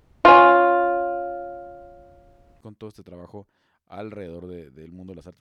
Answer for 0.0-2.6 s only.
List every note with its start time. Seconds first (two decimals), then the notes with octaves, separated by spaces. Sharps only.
0.25 C#4 F4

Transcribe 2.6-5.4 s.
con todo este trabajo alrededor del mundo de las artes